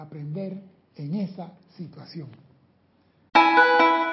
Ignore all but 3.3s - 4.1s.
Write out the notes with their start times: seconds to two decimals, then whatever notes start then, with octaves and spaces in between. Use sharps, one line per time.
3.35 E4 G#5
3.57 B4
3.79 E4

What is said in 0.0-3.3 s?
aprender en esa situación.